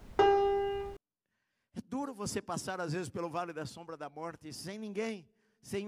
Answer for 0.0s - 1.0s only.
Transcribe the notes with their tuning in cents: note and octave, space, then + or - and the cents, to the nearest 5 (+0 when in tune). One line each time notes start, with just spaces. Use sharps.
G4 +30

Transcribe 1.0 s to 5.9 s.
É duro você passar às vezes pelo vale da sombra da morte sem ninguém, sem